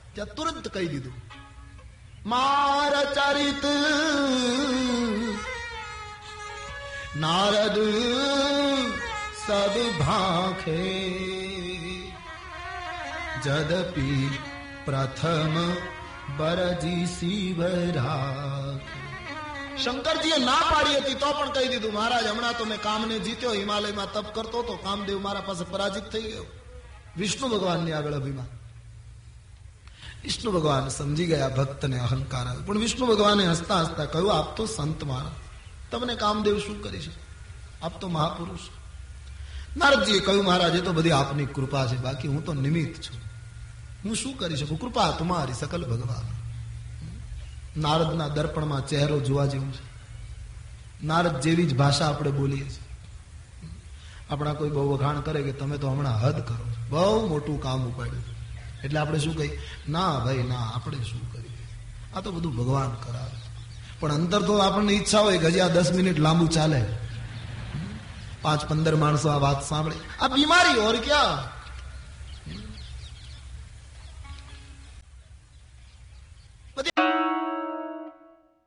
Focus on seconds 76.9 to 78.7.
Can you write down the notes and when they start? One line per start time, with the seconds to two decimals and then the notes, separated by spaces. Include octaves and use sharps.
76.97 D#4 E4 C#5 F#5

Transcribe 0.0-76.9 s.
ત્યાં તુરંત કહી દીધું. માર ચરિત નારદ સબ ભાખે જદપી પ્રથમ બરજી શિવરા શંકરજીએ ના પાડી હતી તો પણ કહી દીધું, મહારાજ, હમણાં તો મેં કામને જીત્યો, હિમાલયમાં તપ કરતો હતો, કામદેવ મારા પાસે પરાજિત થઈ ગયો. વિષ્ણુ ભગવાનની આગળ અભિમાન. વિષ્ણુ ભગવાન સમજી ગયા ભક્તને અહંકાર પણ વિષ્ણુ ભગવાને હસતા હસતા કહ્યું, આપ તો સંત મારા તમને કામદેવ શું કરી શકે? આપ તો મહાપુરુષ. નારદજીએ કહ્યું, મહારાજ, એ તો બધી આપની કૃપા છે. બાકી હું તો નિમિત્ત છું. હું શું કરી શકું? કૃપા તમારી સકલ ભગવાન. નારદના દર્પણમાં ચહેરો જોવા જેવું છે. નારદ જેવી જ ભાષા આપણે બોલીએ છીએ. આપણા કોઈ બહુ વખાણ કરે કે તમે તો હમણાં હદ કરો છો. બહુ મોટું કામ ઉપાડ્યું છે. એટલે આપણે શું કહીએ? ના ભાઈ, ના, આપણે શું કરીએ? આ તો બધું ભગવાન કરાવે. પણ અંતર તો આપણને ઈચ્છા હોય કે દસ મિનિટ લાંબુ ચાલે. પાંચ, પંદર માણસો આ વાત સાંભળે. આ બીમારી ઓર ક્યાં? બધી